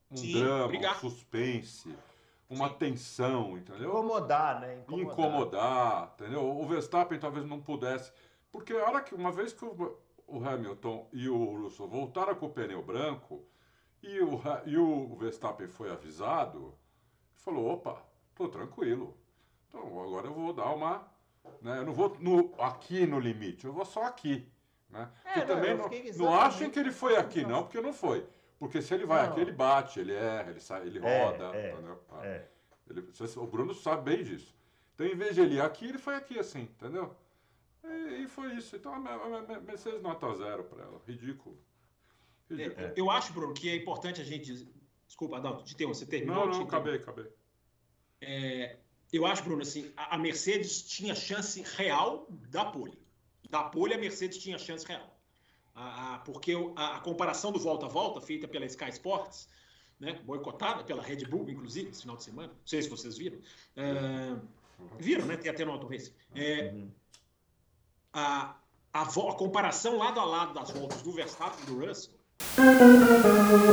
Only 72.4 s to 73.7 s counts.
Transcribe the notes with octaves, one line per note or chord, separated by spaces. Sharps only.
C4 C5
B3 B4
A#3 A#4
G#3 G#4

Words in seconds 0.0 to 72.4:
um Sim, drama, brigar. um suspense uma Sim. tensão, entendeu? Incomodar, né? Incomodar. Incomodar, entendeu? O Verstappen talvez não pudesse. Porque a hora que, uma vez que o, o Hamilton e o Russell voltaram com o pneu branco e o, e o Verstappen foi avisado, falou: opa, tô tranquilo. Então agora eu vou dar uma. Né, eu não vou no, aqui no limite, eu vou só aqui. Né? É, não, também não, não achem que ele foi aqui, não, porque não foi. Porque se ele vai não. aqui, ele bate, ele erra, ele, sai, ele é, roda. É, entendeu? É. Ele, o Bruno sabe bem disso. Então, em vez de ele ir aqui, ele foi aqui assim, entendeu? E, e foi isso. Então, a, Mercedes nota zero para ela. Ridículo. Ridículo. É, eu acho, Bruno, que é importante a gente. Desculpa, Adalto, de ter você terminou? Não, não, acabei, acabei. É, eu acho, Bruno, assim, a, a Mercedes tinha chance real da pole. Da pole, a Mercedes tinha chance real a, a, porque a, a, comparação do volta a volta, feita pela Sky Sports, né, boicotada pela Red Bull, inclusive, esse final de semana, não sei se vocês viram, é, viram, né? Tem até no Auto Racing. É, a, a, a, comparação lado a lado das voltas do Verstappen e do Russell